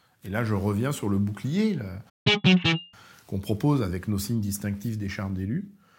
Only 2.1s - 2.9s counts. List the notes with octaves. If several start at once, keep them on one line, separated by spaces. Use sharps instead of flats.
G#3
F#3
E3